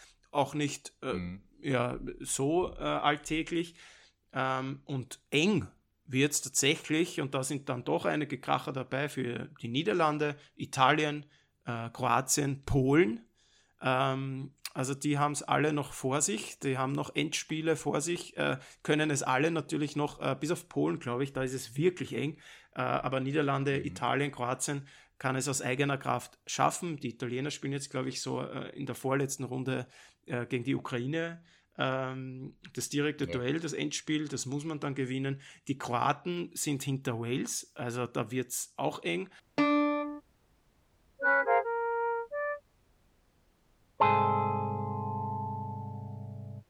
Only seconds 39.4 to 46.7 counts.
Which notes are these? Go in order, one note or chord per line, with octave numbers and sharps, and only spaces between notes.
D4
C#4 B4 C#5 F#6
G#4 A#4 C5 F5
A#4
D5
C2 F2 G#2 G#4 A4 C5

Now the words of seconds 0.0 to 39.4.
Auch nicht äh, mhm. ja, so äh, alltäglich. Ähm, und eng wird es tatsächlich, und da sind dann doch einige Kracher dabei für die Niederlande, Italien, äh, Kroatien, Polen. Ähm, also die haben es alle noch vor sich, die haben noch Endspiele vor sich, äh, können es alle natürlich noch, äh, bis auf Polen, glaube ich, da ist es wirklich eng, äh, aber Niederlande, mhm. Italien, Kroatien kann es aus eigener Kraft schaffen. Die Italiener spielen jetzt, glaube ich, so äh, in der vorletzten Runde äh, gegen die Ukraine ähm, das direkte ja. Duell, das Endspiel, das muss man dann gewinnen. Die Kroaten sind hinter Wales, also da wird es auch eng.